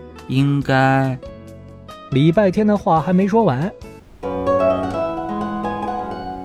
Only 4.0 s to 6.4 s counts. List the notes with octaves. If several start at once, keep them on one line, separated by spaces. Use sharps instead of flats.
F#2 B4
C#5
F#2 E5
D#5
F#5
E3 E5
F#5
G#3
F#5
B3 G#5
G#5
F#5
F#2
F#5